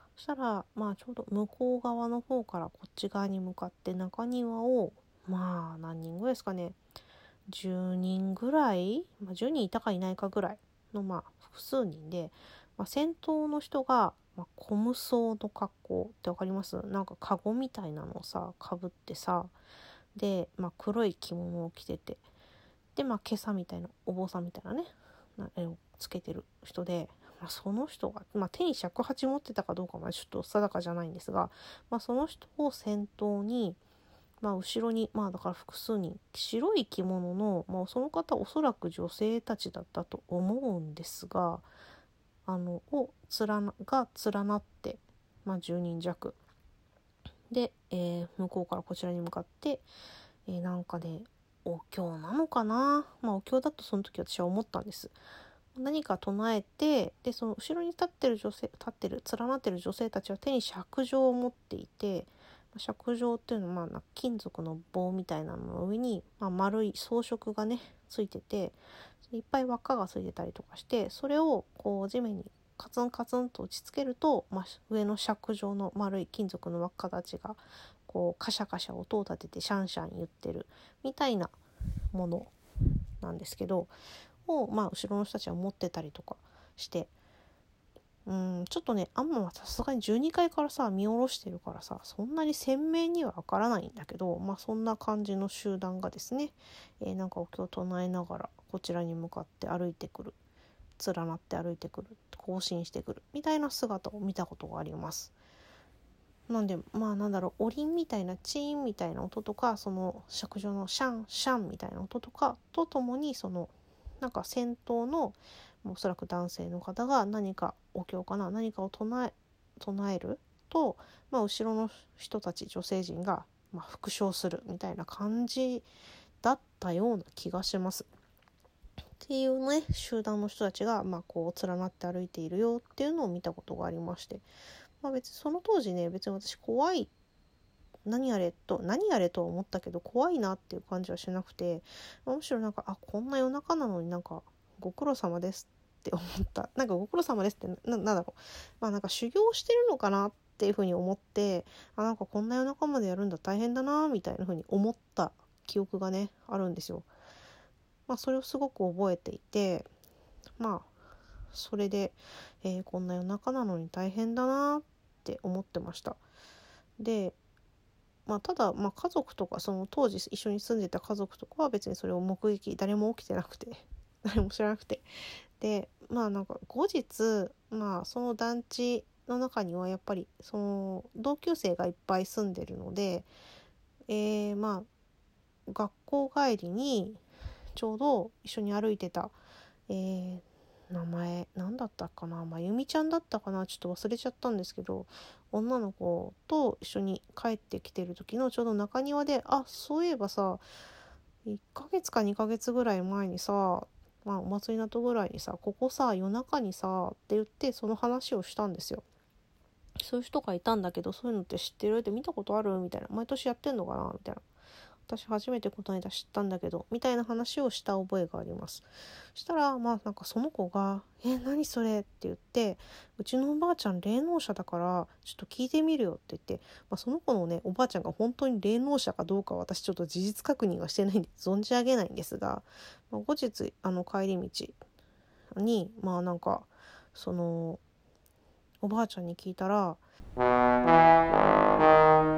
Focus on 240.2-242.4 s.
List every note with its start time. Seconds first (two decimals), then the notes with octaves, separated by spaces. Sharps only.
240.37 B2
240.85 E3
241.30 G#1
241.79 D#3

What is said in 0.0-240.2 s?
そしたら、まあちょうど向こう側の方からこっち側に向かって中庭をまあ何人ぐらいですかね。10人ぐらい、まあ、10人いたかいないかぐらい のまあ複数人で、まあ、先頭の人が、まあ、コムソーの格好って分かります？なんかカゴみたいなのをさかぶってさで、まあ、黒い着物を着ててでまあ今朝みたいなお坊さんみたいなね絵をつけてる人で、まあ、その人が、まあ、手に尺八持ってたかどうかはちょっと定かじゃないんですが、まあ、その人を先頭にまあ、後ろに、まあ、だから複数人白い着物の、まあ、その方おそらく女性たちだったと思うんですがあのを連なが連なって、まあ、10人弱 で、えー、向こうからこちらに向かって、えー、なんかねお経なのかな？まあお経だとその時私は思ったんです。何か唱えてでその後ろに立ってる女性立ってる連なってる女性たちは手に尺状を持っていて尺状っていうのはまあ金属の棒みたいなのの上に、まあ、丸い装飾がねついてていっぱい輪っかがついてたりとかしてそれをこう地面にカツンカツンと打ちつけると、まあ、上の尺状の丸い金属の輪っかたちがこうカシャカシャ音を立ててシャンシャン言ってるみたいなものなんですけどを、まあ、後ろの人たちは持ってたりとかして うんちょっとねあんまはさすがに12階からさ見下ろしてるからさそんなに鮮明にはわからないんだけどまあそんな感じの集団がですね、えー、なんかお経を唱えながらこちらに向かって歩いてくる連なって歩いてくる行進してくるみたいな姿を見たことがあります。なんでまあなんだろうおりんみたいなチーンみたいな音とかその尺状のシャンシャンみたいな音とかとともにそのなんか先頭のおそらく男性の方が何かお経かな？何かを唱え唱える？と、まあ、後ろの人たち女性陣が、まあ、復唱するみたいな感じだったような気がします。っていうね集団の人たちが、まあ、こう連なって歩いているよっていうのを見たことがありまして、まあ、別にその当時ね別に私怖い何あれと何あれと思ったけど怖いなっていう感じはしなくて。むしろなんかあこんな夜中なのになんかご苦労様ですって思った。なんかご苦労様ですってななんだろう。まあなんか修行してるのかなっていうふうに思ってあなんかこんな夜中までやるんだ。大変だなみたいなふうに思った。記憶がねあるんですよ。まあそれをすごく覚えていてまあそれで、えー、こんな夜中なのに大変だなって思ってました。でまあ、ただ、まあ、家族とかその当時一緒に住んでた家族とかは別にそれを目撃誰も起きてなくて誰も知らなくて。でまあなんか後日まあその団地の中にはやっぱりその同級生がいっぱい住んでるので、えー、まあ学校帰りにちょうど一緒に歩いてた、えー、名前何だったかなまゆみちゃんだったかなちょっと忘れちゃったんですけど女の子と一緒に帰ってきてる時のちょうど中庭であそういえばさ 1ヶ月か2ヶ月ぐらい前にさ まあお祭りの後ぐらいにさここさ夜中にさって言ってその話をしたんですよ。そういう人がいたんだけどそういうのって知ってる？って見たことある？みたいな。毎年やってんのかな？みたいな。私初めてこの間知ったんだけど、みたいな話をした覚えがあります。したら、まあなんかその子が、え、何それ？って言って、うちのおばあちゃん霊能者だから、ちょっと聞いてみるよって言って、まあその子のね、おばあちゃんが本当に霊能者かどうか私ちょっと事実確認はしてないんで存じ上げないんですが、まあ、後日、あの帰り道に、まあなんか、その、おばあちゃんに聞いたら、